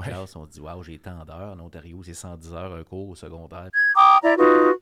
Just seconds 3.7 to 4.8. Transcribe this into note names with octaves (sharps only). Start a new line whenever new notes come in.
G#6
G5 A#5 D6 D#6
E4 D5 E5 A#5
D#4 F4 F#4 B4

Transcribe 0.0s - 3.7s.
Ouais. classes. On se dit, waouh, j'ai tant d'heures. En Ontario, c'est 110 heures un cours au secondaire.